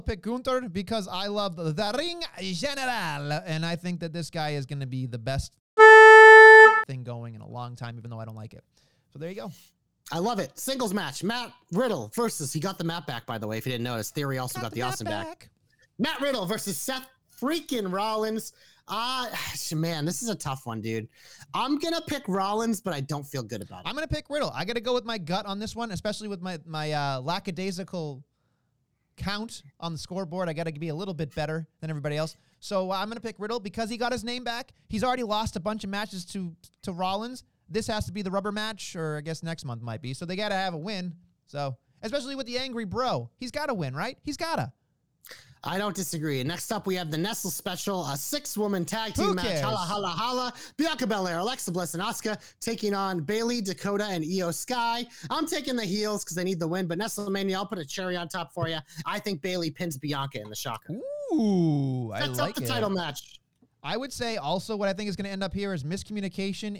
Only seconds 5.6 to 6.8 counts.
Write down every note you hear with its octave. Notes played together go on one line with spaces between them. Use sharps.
A4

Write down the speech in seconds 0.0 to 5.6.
picked Gunther because I love the Ring General, and I think that this guy is going to be the best